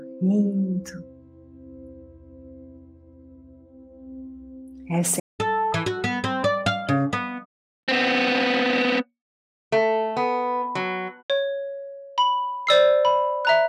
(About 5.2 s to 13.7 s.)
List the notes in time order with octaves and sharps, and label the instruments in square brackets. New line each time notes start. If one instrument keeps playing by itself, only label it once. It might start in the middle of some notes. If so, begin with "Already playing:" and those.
[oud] A4
E3
F#4
B3
C4
D5
F5
C#3
B3
[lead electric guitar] B3 C4
[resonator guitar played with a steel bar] A3
B3
F#3
[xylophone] C#5
B5 F#7
C5 D5 E6 C7
B5
E5 A#5 F#6